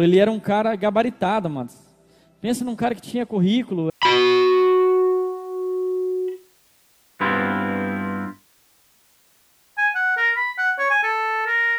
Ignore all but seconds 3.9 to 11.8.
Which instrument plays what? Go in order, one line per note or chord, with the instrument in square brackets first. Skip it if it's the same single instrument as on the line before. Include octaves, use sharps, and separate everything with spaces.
[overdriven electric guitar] F#4 B5
[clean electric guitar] G2 B3 C4 E4 F4
[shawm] G#5
F#5
A#4
B5
F#5
C#5
G#5
A4
A#4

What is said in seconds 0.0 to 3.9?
ele era um cara gabaritado, mas pensa num cara que tinha currículo,